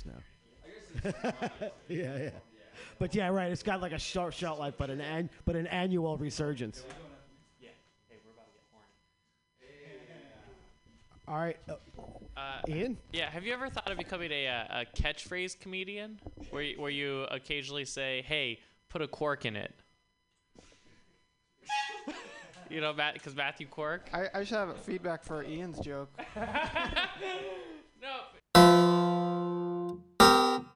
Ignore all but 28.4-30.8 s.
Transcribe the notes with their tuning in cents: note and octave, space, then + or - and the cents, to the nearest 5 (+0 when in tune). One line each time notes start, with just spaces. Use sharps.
F3 +0 B4 +35 E5 -10
B3 +45 G4 +0 A#4 -15